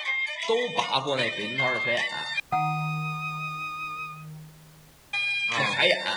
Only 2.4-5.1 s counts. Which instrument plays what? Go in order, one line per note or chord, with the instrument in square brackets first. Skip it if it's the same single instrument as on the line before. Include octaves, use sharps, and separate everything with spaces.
[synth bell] D#3 [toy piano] F#5 [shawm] D#6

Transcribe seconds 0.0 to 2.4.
都拔过那北京桥的水眼，